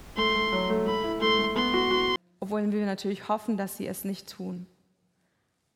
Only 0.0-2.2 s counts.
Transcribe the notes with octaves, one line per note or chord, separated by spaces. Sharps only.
A3 C6
A3
F#3
A3
A3 B5
E4
A3 C6
A3
B3 C6
F#4
F#4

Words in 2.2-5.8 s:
obwohl wir natürlich hoffen, dass sie es nicht tun.